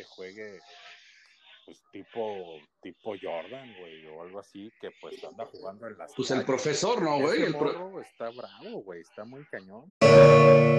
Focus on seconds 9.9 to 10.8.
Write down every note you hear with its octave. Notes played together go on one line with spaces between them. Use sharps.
A#2 D3 A3 C#5